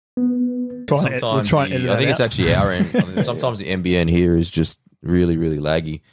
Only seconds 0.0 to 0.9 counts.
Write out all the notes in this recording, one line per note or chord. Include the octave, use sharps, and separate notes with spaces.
B3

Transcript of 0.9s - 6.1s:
try, and- we'll Sometimes try and the- edit I think that it's out. actually our end. I think Sometimes the NBN here is just really, really laggy.